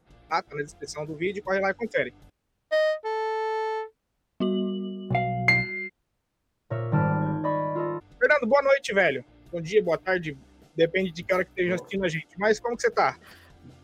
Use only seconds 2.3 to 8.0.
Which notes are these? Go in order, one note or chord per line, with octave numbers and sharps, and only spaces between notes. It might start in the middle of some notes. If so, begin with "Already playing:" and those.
D#5
A4
G3 F#4 F#7
B1 F5
C7
A#2 A#4 C#5 E5
G#1 G3 G4 A5 F6 D7
G6 G#6
D5 D#5 B5 C#6
F4 A4 D#5